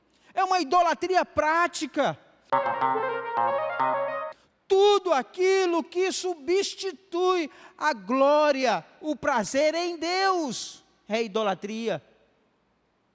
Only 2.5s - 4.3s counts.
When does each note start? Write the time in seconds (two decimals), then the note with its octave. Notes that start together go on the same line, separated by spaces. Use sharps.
2.52 C3 C#5
2.63 A#2 C5
2.74 A#4
2.81 C3
2.95 A4
3.03 C5
3.09 A#4
3.23 A#4
3.37 A#2 C5
3.47 C#5
3.58 D#5
3.70 F5
3.79 C3 D#5
3.94 C#5
4.08 D#5